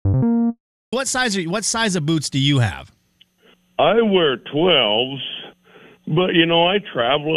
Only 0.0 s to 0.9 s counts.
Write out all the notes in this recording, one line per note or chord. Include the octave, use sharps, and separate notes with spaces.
G2
C3
A#3